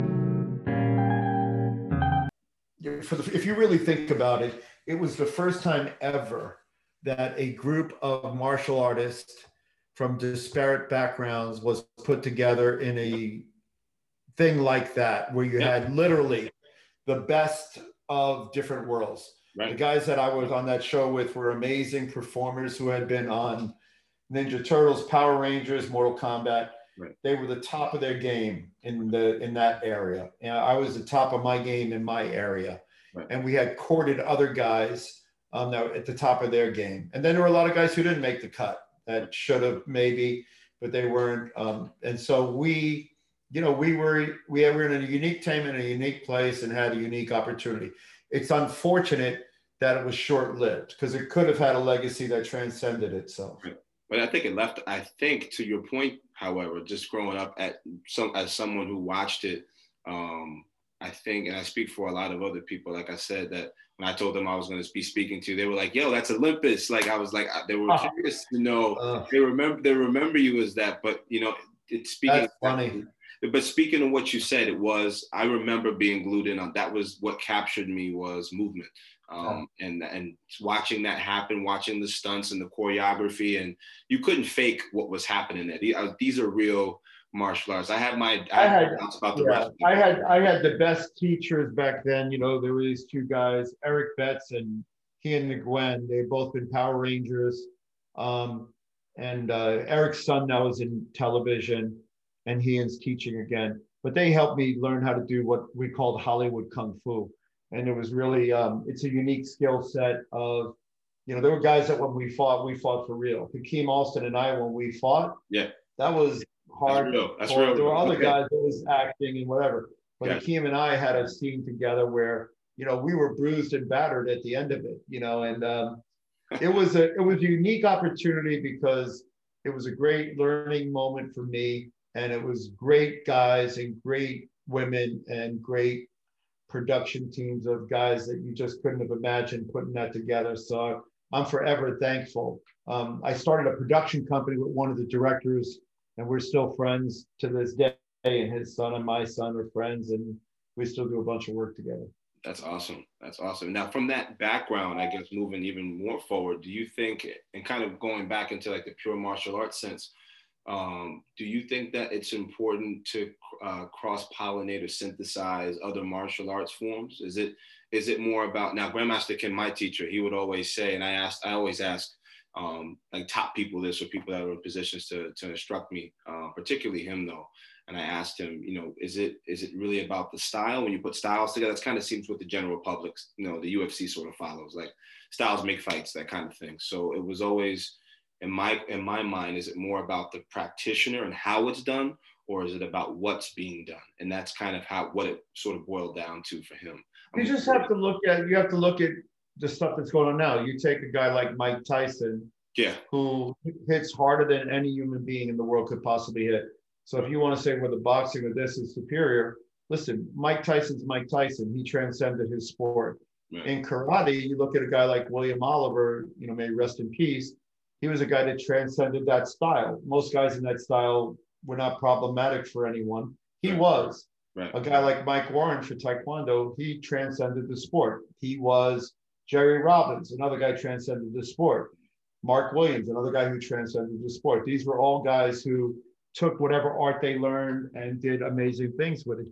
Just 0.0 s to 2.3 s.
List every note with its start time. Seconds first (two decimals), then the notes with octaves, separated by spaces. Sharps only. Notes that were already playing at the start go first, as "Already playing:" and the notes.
Already playing: C3 D#3 F#3 A3
0.67 A#2 G3 A#3 C#4
0.98 G5
1.10 G#5
1.22 G5
1.91 E2 C#3
2.02 G5
2.12 G5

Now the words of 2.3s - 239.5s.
For the, if you really think about it, it was the first time ever that a group of martial artists from disparate backgrounds was put together in a thing like that, where you Yeah. had literally the best of different worlds. The guys that I was on that show with were amazing performers who had been on Ninja Turtles, Power Rangers, Mortal Kombat. Right. They were the top of their game in the in that area. And I was the top of my game in my area. Right. And we had courted other guys um, that were at the top of their game. And then there were a lot of guys who didn't make the cut that should have maybe, but they weren't. Um, and so we, you know, we were we were in a unique time in a unique place and had a unique opportunity. It's unfortunate that it was short lived because it could have had a legacy that transcended itself. But I think it left. I think to your point, however, just growing up at some as someone who watched it, um, I think, and I speak for a lot of other people. Like I said, that when I told them I was going to be speaking to, they were like, "Yo, that's Olympus." Like I was like, they were Uh-huh. curious to know. Uh, They remember. They remember you as that. But you know, it's speaking. That's funny. But speaking of what you said, it was I remember being glued in on. That was what captured me was movement, um, and and watching that happen, watching the stunts and the choreography, and you couldn't fake what was happening there. These are, these are real martial arts. I had my I, I had- about the yeah. I had I had the best teachers back then. You know, there were these two guys, Eric Betts and Ian Nguyen. They've both been Power Rangers. Um, and uh, Eric's son now is in television, and Ian's teaching again. But they helped me learn how to do what we called Hollywood Kung Fu, and it was really um, it's a unique skill set of. You know, there were guys that when we fought, we fought for real. Hakim Alston and I, when we fought, Yeah. that was hard. That's real. That's real. There were other Okay. guys that was acting and whatever. But Yeah. Hakim and I had a scene together where you know we were bruised and battered at the end of it. You know, and um, it was a it was a unique opportunity because it was a great learning moment for me, and it was great guys and great women and great production teams of guys that you just couldn't have imagined putting that together. So I'm forever thankful. Um, I started a production company with one of the directors, and we're still friends to this day. And his son and my son are friends, and we still do a bunch of work together. That's awesome. That's awesome. Now, from that background, I guess moving even more forward, do you think, and kind of going back into like the pure martial arts sense, um, do you think that it's important to uh, cross pollinate or synthesize other martial arts forms? Is it is it more about now? Grandmaster Kim, my teacher, he would always say, and I asked, I always ask um, like top people this or people that are in positions to to instruct me, uh, particularly him though. And I asked him, you know, is it is it really about the style when you put styles together? That's kind of seems what the general public, you know, the UFC sort of follows, like styles make fights, that kind of thing. So it was always in my in my mind, is it more about the practitioner and how it's done, or is it about what's being done? And that's kind of how what it sort of boiled down to for him. You just have to look at you have to look at the stuff that's going on now. You take a guy like Mike Tyson, yeah, who hits harder than any human being in the world could possibly hit. So if you want to say whether boxing or this is superior, listen, Mike Tyson's Mike Tyson. He transcended his sport. right, In karate, you look at a guy like William Oliver, you know, may rest in peace. He was a guy that transcended that style. Most guys in that style were not problematic for anyone. He Right. was. right, A guy like Mike Warren for Taekwondo, he transcended the sport. He was Jerry Robbins, another guy transcended the sport. Mark Williams, another guy who transcended the sport. These were all guys who took whatever art they learned and did amazing things with it.